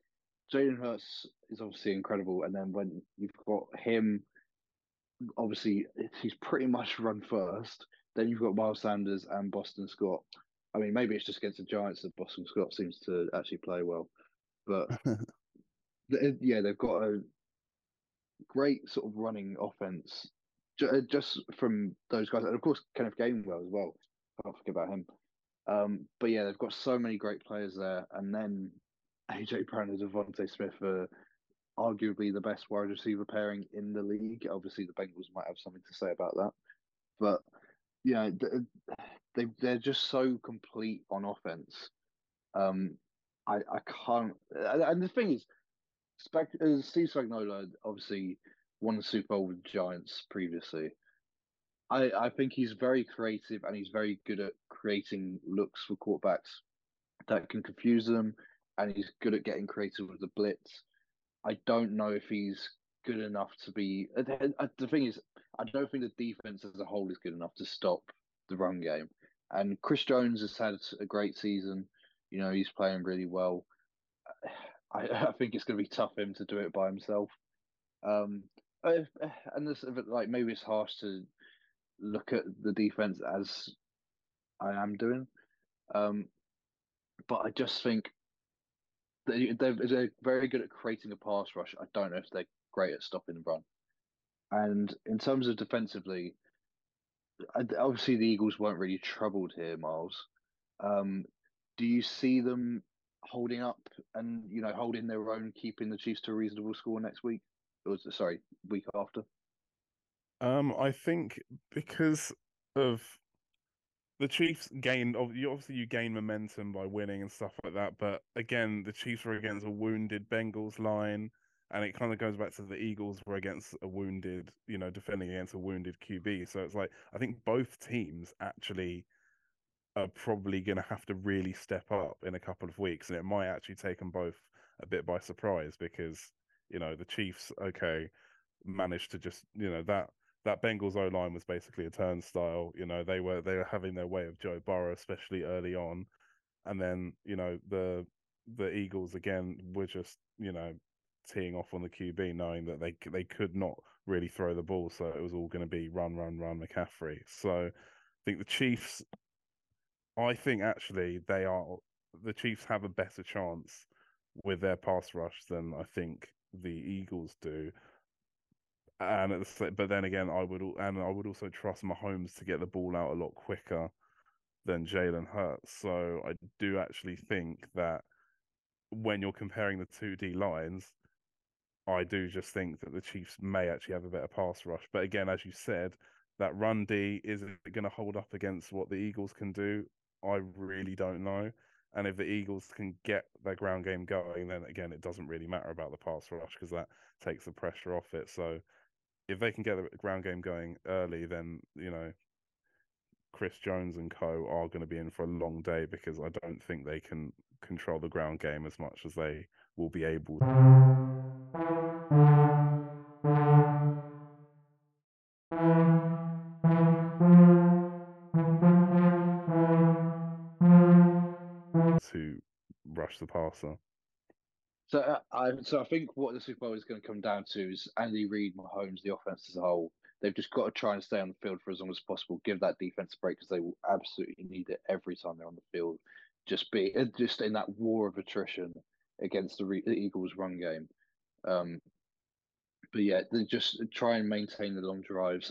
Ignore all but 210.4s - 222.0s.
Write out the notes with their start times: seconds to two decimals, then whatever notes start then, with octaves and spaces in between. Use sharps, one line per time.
210.41 C3
211.54 E3
212.11 D3
213.24 D3
215.51 E3
216.64 E3
217.20 F3
218.34 E3
218.62 F3
218.91 F3
219.47 E3
220.61 F3
221.74 E3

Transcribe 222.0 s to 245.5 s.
to rush the passer. So uh, I so I think what the Super Bowl is going to come down to is Andy Reid, Mahomes, the offense as a whole. They've just got to try and stay on the field for as long as possible. Give that defense a break because they will absolutely need it every time they're on the field. Just be uh, just in that war of attrition against the, the Eagles' run game. Um, but yeah, they just try and maintain the long drives.